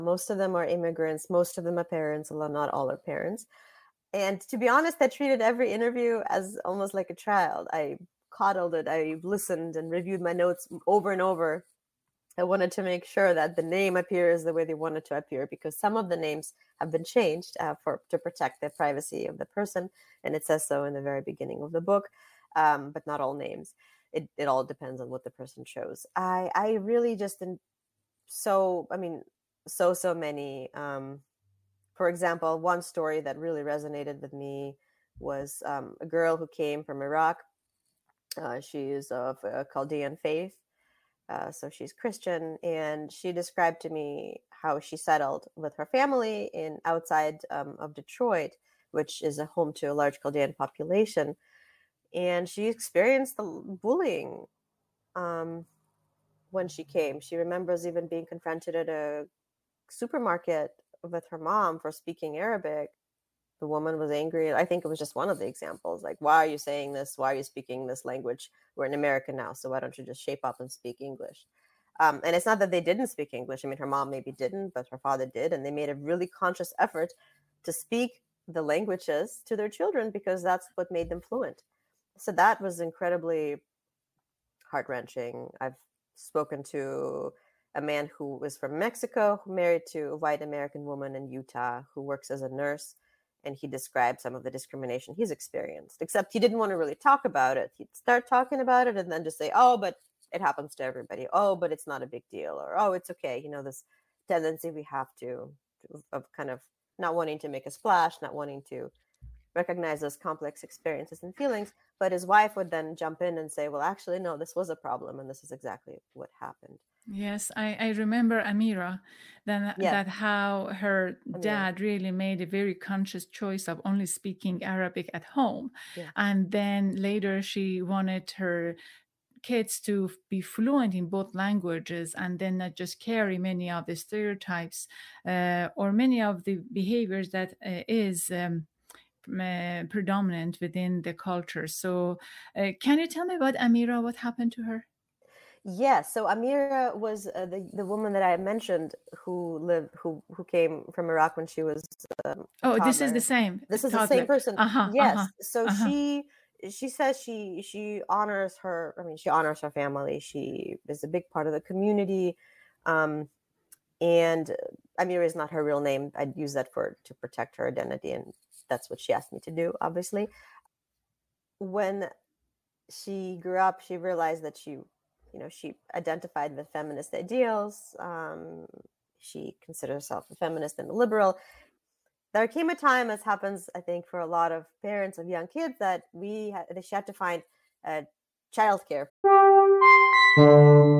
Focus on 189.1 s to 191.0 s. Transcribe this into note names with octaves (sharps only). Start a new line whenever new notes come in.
G4
C6
B6
D3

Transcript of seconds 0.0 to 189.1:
most of them are immigrants. Most of them are parents although not all are parents. And to be honest, I treated every interview as almost like a child. I coddled it. I've listened and reviewed my notes over and over. I wanted to make sure that the name appears the way they wanted to appear because some of the names have been changed uh, for to protect the privacy of the person, and it says so in the very beginning of the book. Um, but not all names. It it all depends on what the person chose. I I really just so I mean so so many um, for example, one story that really resonated with me was um, a girl who came from Iraq. Uh, she is of a Chaldean faith, uh, so she's Christian, and she described to me how she settled with her family in outside um, of Detroit, which is a home to a large Chaldean population, and she experienced the bullying um, when she came. She remembers even being confronted at a supermarket with her mom for speaking Arabic. The woman was angry. I think it was just one of the examples. Like, why are you saying this? Why are you speaking this language? We're in America now, so why don't you just shape up and speak English? Um, and it's not that they didn't speak English. I mean, her mom maybe didn't, but her father did, and they made a really conscious effort to speak the languages to their children because that's what made them fluent. So that was incredibly heart wrenching. I've spoken to a man who was from Mexico, married to a white American woman in Utah who works as a nurse. And he described some of the discrimination he's experienced, except he didn't want to really talk about it. He'd start talking about it and then just say, oh, but it happens to everybody. Oh, but it's not a big deal. Or, oh, it's okay. You know, this tendency we have to, of kind of not wanting to make a splash, not wanting to recognize those complex experiences and feelings. But his wife would then jump in and say, well, actually, no, this was a problem. And this is exactly what happened. Yes, I, I remember Amira, then yeah. that how her Amira. dad really made a very conscious choice of only speaking Arabic at home. Yeah. And then later she wanted her kids to be fluent in both languages and then not just carry many of the stereotypes uh, or many of the behaviors that uh, is um, uh, predominant within the culture. So, uh, can you tell me about Amira? What happened to her? Yes. So Amira was uh, the the woman that I mentioned who lived who who came from Iraq when she was. Um, oh, this is the same. This is toddler. the same person. Uh-huh, yes. Uh-huh, so uh-huh. she she says she she honors her. I mean, she honors her family. She is a big part of the community. Um, and Amira is not her real name. I'd use that for to protect her identity, and that's what she asked me to do. Obviously, when she grew up, she realized that she you know, she identified with feminist ideals. Um, she considered herself a feminist and a liberal. There came a time, as happens, I think, for a lot of parents of young kids, that we had, she had to find uh, childcare